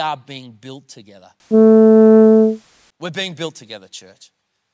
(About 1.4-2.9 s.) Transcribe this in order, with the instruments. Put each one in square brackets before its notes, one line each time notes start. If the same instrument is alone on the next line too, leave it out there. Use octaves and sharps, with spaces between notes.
[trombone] A3